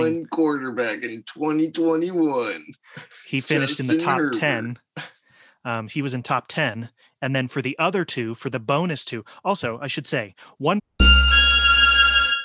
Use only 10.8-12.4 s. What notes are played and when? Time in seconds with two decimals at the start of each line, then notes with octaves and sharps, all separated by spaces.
11.00 C2 F6
11.30 F6 G#6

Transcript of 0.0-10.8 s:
one quarterback in 2021. He finished in the top Herbert. 10. Um, he was in top 10. And then for the other two, for the bonus two, also, I should say, one